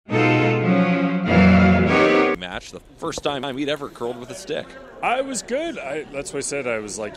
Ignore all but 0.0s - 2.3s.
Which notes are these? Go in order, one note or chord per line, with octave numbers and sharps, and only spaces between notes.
B2 G#3 D#4 F4 A4
F3 F#3 C#4
F2 A#2 E3 F#3 G3 F5
B3 C4 D#4 G4 A#4 C#5